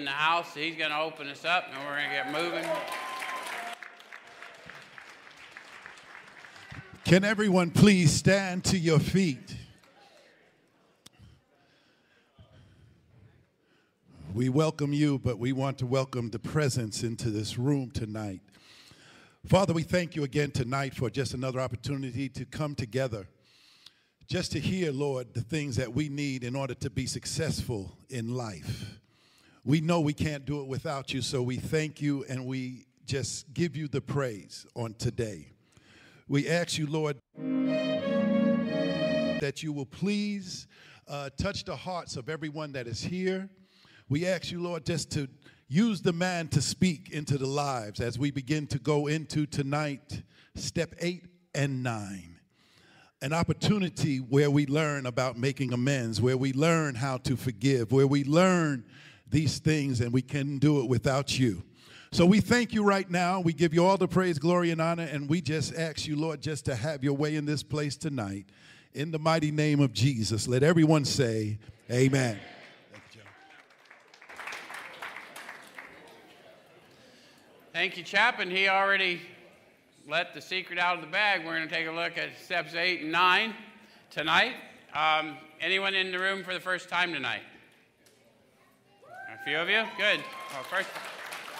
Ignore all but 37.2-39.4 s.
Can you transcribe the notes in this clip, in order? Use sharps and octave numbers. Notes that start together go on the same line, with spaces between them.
D#3 G3 C4
D#5
G#2 F3 A#3 C#4 C#5
C#5
F2 D#3 A#3 C#4 D#5